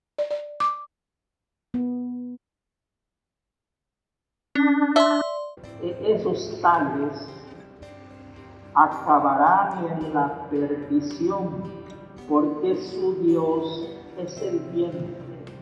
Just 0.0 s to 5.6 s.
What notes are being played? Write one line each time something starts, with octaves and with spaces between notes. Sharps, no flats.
D5
D5
D6
B3
C#4 D4
D5 E5 C6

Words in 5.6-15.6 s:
e-, esos tales acabarán en la perdición porque su Dios es el vientre.